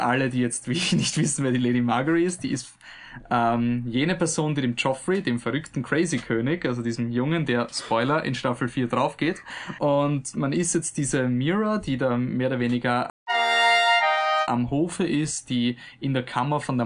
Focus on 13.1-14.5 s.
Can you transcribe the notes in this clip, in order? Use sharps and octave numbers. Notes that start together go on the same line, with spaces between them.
A#3 D#4 G4 F5 A#5
D#5 G5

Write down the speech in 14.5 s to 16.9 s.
am Hofe ist, die in der Kammer von der